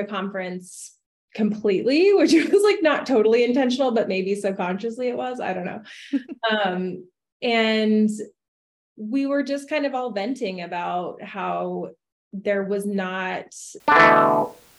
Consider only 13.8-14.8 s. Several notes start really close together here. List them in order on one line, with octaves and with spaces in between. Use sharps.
D4 D3 E3 A3 B2